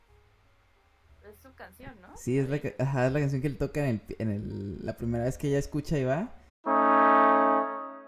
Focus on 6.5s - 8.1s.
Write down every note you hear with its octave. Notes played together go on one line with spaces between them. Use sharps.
A3 C#4 D#4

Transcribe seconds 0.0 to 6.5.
Es su canción, ¿no? Sí, es la, que, ajá, es la canción que él toca en, el, en el, la primera vez que ella escucha y va.